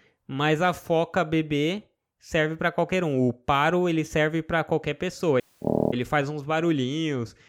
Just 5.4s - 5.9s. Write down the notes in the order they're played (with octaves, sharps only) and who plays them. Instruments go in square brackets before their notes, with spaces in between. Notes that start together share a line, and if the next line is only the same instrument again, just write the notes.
[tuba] D#1